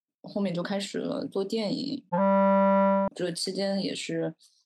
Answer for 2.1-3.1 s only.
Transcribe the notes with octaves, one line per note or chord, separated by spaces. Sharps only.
F3
G3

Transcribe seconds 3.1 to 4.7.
这期间也是